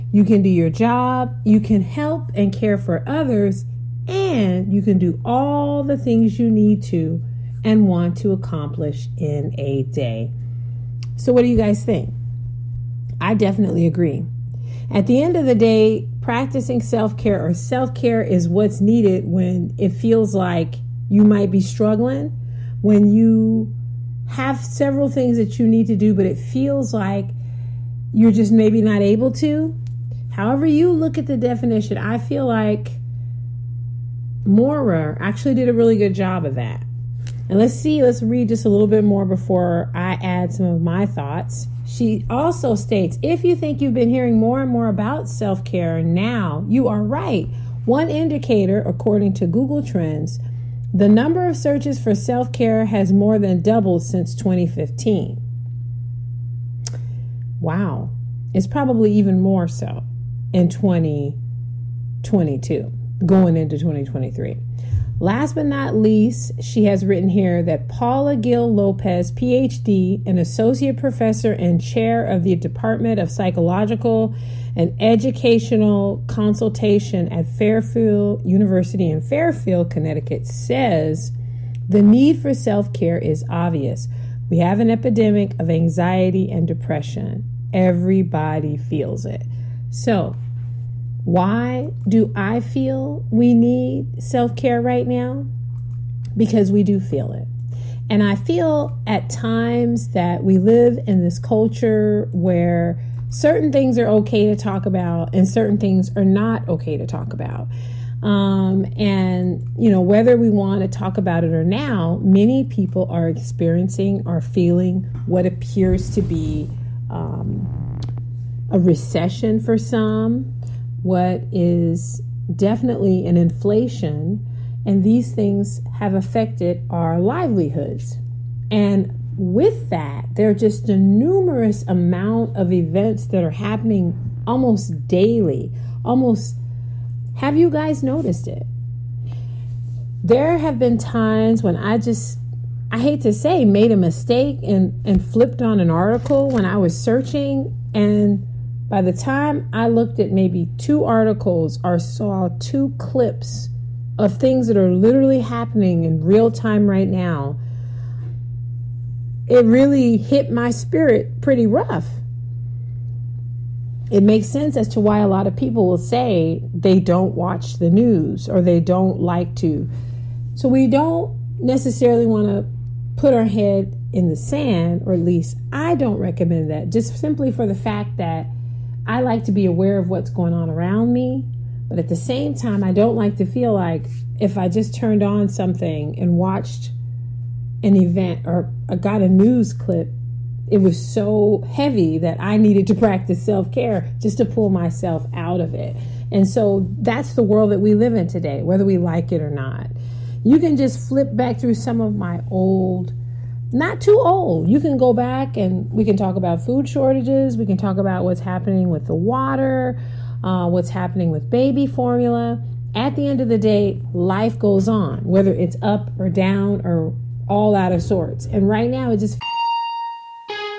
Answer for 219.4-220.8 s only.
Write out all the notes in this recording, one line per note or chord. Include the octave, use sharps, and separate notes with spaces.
A#5
G#4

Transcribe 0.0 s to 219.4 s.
you can do your job, you can help and care for others, and you can do all the things you need to and want to accomplish in a day. So, what do you guys think? I definitely agree. At the end of the day, practicing self care or self care is what's needed when it feels like you might be struggling, when you have several things that you need to do, but it feels like you're just maybe not able to. However, you look at the definition, I feel like Maura actually did a really good job of that. And let's see, let's read just a little bit more before I add some of my thoughts. She also states if you think you've been hearing more and more about self care now, you are right. One indicator, according to Google Trends, the number of searches for self care has more than doubled since 2015. Wow. It's probably even more so in 2022, going into 2023. Last but not least, she has written here that Paula Gill Lopez, PhD, an associate professor and chair of the Department of Psychological and Educational Consultation at Fairfield University in Fairfield, Connecticut, says the need for self care is obvious. We have an epidemic of anxiety and depression. Everybody feels it. So, why do I feel we need self care right now? Because we do feel it. And I feel at times that we live in this culture where certain things are okay to talk about and certain things are not okay to talk about. Um, and, you know, whether we want to talk about it or now, many people are experiencing or feeling what appears to be um, a recession for some, what is definitely an inflation, and these things have affected our livelihoods. And with that, there are just a numerous amount of events that are happening almost daily. Almost, have you guys noticed it? There have been times when I just, I hate to say, made a mistake and, and flipped on an article when I was searching and by the time I looked at maybe two articles or saw two clips of things that are literally happening in real time right now, it really hit my spirit pretty rough. It makes sense as to why a lot of people will say they don't watch the news or they don't like to. So we don't necessarily want to put our head in the sand, or at least I don't recommend that, just simply for the fact that I like to be aware of what's going on around me, but at the same time, I don't like to feel like if I just turned on something and watched an event or got a news clip, it was so heavy that I needed to practice self care just to pull myself out of it. And so that's the world that we live in today, whether we like it or not. You can just flip back through some of my old not too old. You can go back and we can talk about food shortages. We can talk about what's happening with the water, uh, what's happening with baby formula. At the end of the day, life goes on, whether it's up or down or all out of sorts. And right now, it just